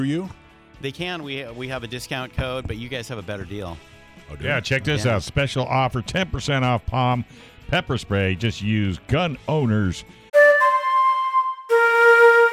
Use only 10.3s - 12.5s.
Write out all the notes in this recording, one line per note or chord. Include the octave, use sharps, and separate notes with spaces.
D5
C6
A#4